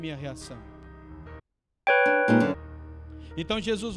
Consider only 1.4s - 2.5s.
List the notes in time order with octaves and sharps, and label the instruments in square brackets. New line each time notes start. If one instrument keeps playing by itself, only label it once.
[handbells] B4 C#5 G5
[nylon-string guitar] D4
A#2 G#3 D#4
F#2 D3